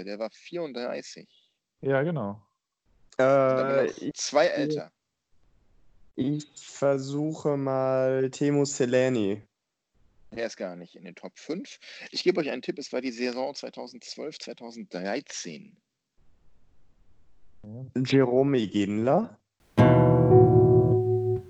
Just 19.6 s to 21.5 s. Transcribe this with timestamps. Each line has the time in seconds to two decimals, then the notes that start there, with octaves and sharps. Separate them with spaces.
19.78 D#2 B2 E3
20.30 A2 F#4